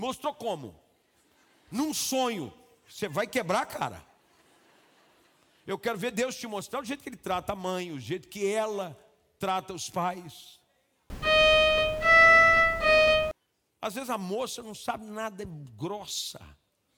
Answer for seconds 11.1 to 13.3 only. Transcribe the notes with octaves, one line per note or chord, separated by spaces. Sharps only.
D#5
E5
D#5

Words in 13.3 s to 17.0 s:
Às vezes a moça não sabe nada, é grossa.